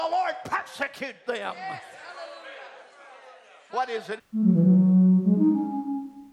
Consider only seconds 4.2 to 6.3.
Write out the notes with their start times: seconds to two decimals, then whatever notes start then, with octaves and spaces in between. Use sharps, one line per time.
4.33 A3
4.44 F#3
4.54 E3
4.63 F#3
5.24 G#3
5.38 D#4
5.53 C#4